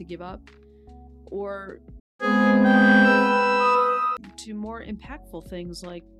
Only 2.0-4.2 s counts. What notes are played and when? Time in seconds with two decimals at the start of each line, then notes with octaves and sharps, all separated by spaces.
2.22 G#3 B3 C4 G#4
2.65 G5
3.03 B4 E6
3.60 D#6